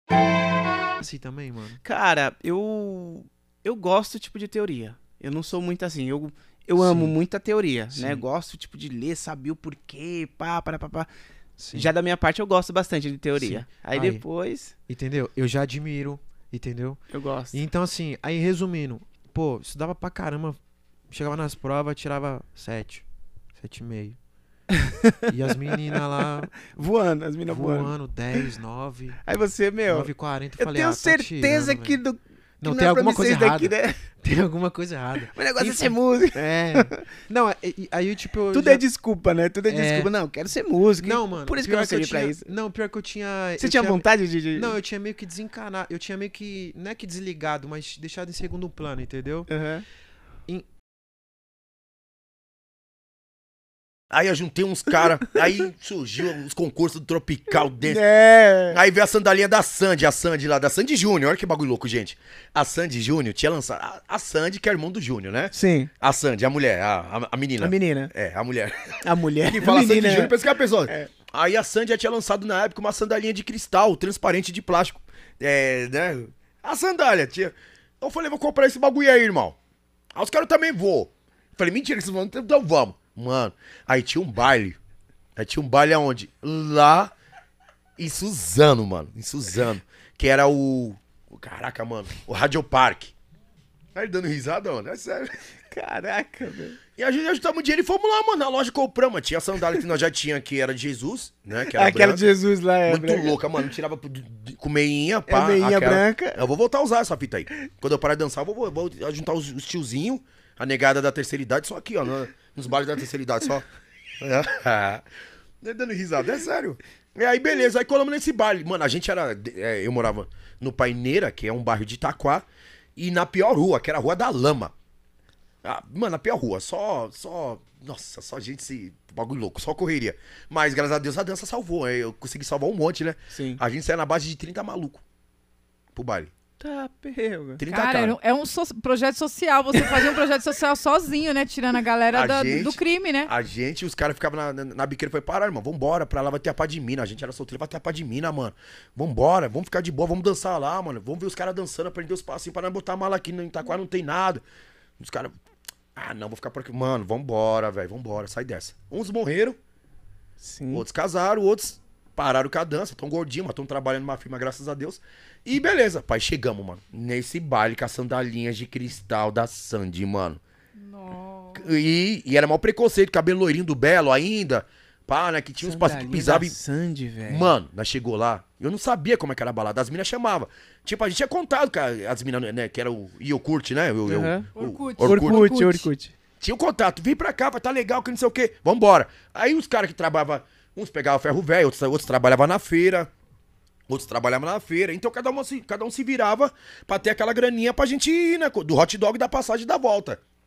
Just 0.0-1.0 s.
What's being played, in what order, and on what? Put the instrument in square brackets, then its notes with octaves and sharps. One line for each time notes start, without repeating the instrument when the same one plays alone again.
[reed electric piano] G2 F3 [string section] E4 [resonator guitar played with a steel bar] A4 G5 [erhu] C5
[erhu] F#4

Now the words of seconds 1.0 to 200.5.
assim também, mano? Cara, eu eu gosto tipo de teoria. Eu não sou muito assim. Eu, eu amo Sim. muita teoria, né? Sim. Gosto tipo de ler, saber o porquê, pá, pá, pá, pá. Sim. Já da minha parte eu gosto bastante de teoria. Aí, Aí. depois Entendeu? Eu já admiro, entendeu? eu gosto. Então, assim, aí resumindo, pô, estudava pra caramba, chegava nas provas, tirava sete, sete e meio. e as meninas lá Voando, as minas voando. voando, 10, 9, Aí você, meu, 9 40 eu falei, tenho ah, tá certeza tirando, que, do, que Não, é tem pra alguma coisa isso daqui, errada. né? Tem alguma coisa errada. O negócio é Enfim. ser músico. É. Não, é- aí tipo. Tudo já- é desculpa, né? Tudo é, É. desculpa. Não, quero ser músico. Não, mano. Por isso que eu não pra tinha- isso. Não, pior que eu tinha. Você eu tinha vontade de. de- Não, eu tinha meio que desencanar. Eu tinha meio que. Não é que desligado, mas deixado em segundo plano, entendeu? Aham. Aí eu juntei uns caras, aí surgiu os concursos do Tropical Dance. É. Aí veio a sandalinha da Sandy, a Sandy lá, da Sandy Júnior, olha que bagulho louco, gente. A Sandy Júnior tinha lançado. A, a Sandy, que é irmão do Júnior, né? Sim, A Sandy, a mulher, a, a, menina. a menina. É, a mulher. A mulher. Que fala a Sandy menina. Júnior, pensa que é a pessoa. É. Aí a Sandy já tinha lançado na época uma sandalinha de cristal, transparente de plástico. É, né? A sandália, tinha. Eu falei, vou comprar esse bagulho aí, irmão. Aí os caras também vou. Falei, mentira que vocês vão, então vamos. Mano, aí tinha um baile. Aí tinha um baile aonde? Lá em Suzano, mano. Em Suzano. Que era o. o- Caraca, mano. O Radio Park. Aí dando risada, mano. É sério. Caraca, velho. E a gente ajustamos dinheiro e fomos lá, mano. Na loja compramos. Tinha a sandália que nós já tinha, que era de Jesus, né? Que era Aquela de Jesus lá é. Muito branca. louca, mano. Tirava com meinha, pá. É meinha aquela- branca. Eu vou voltar a usar essa fita aí. Quando eu parar de dançar, eu vou, vou juntar os, os tiozinhos, a negada da terceira idade, só aqui, ó. no- nos bares da terceira idade, só. É. Dando risada, é sério. E aí, beleza. Aí colamos nesse baile. Mano, a gente era. é, eu morava no Paineira, que é um bairro de Itaquá, e na pior rua, que era a Rua da Lama. Ah, mano, a pior rua, só. só nossa, só gente se. Bagulho louco, só correria. Mas graças a Deus a dança salvou. hein? Eu consegui salvar um monte, né? Sim. A gente saiu na base de 30 maluco pro baile. Tá, pega. 30 Cara, cara. era um- é um so- projeto social. Você fazia um projeto social sozinho, né? Tirando a galera A da- gente- do crime, né? A gente, os caras ficavam na, na, na biqueira. Foi parar, irmão. Vambora, pra lá vai ter a pá de mina. A gente era solteiro, vai ter a pá de mina, mano. Vambora, vamos ficar de boa, vamos dançar lá, mano. Vamos ver os caras dançando, aprender os passinhos pra não botar mala aqui no Itaquá, não tem nada. Os caras. Ah, não, vou ficar por aqui. Mano, vambora, velho, vambora, sai dessa. Uns morreram, Sim. outros casaram, outros pararam com a dança, tão gordinhos, mas estão trabalhando numa firma, graças a Deus. E beleza, pai, chegamos, mano. Nesse baile com as sandalinhas de cristal da Sandy, mano. Nossa. E, e era mal preconceito, cabelo loirinho do Belo ainda. Pá, né? Que tinha uns passos que pisavam e Sandy, velho. Mano, nós chegou lá, eu não sabia como é que era a balada. As minas chamavam. Tipo, a gente tinha contado, cara, as minas, né, que era o Iocurt, né? O, o- Aham. o- Orkut. Orkut. Orkut, Orkut. Tinha o contato, vem pra cá, vai tá legal, que não sei o quê. Vambora. Aí os caras que trabalhavam, uns pegavam ferro velho, outros, outros trabalhavam na feira. Outros trabalhavam na feira. Então cada um, se, cada um se virava pra ter aquela graninha pra gente ir, né? Do hot dog da passagem e da volta.